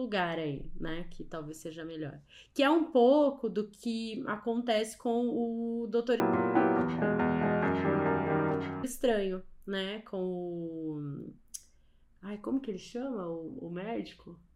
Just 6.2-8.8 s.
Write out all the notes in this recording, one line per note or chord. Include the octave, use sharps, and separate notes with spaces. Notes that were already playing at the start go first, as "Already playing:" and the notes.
Already playing: A#2 F#3 B3 E4 G4
A#2
F#3 B3 E4 G4
E2
B2 G#3
E2
B2 G#3
F#2
D#3 G3
F#2
D#3 G3
F#2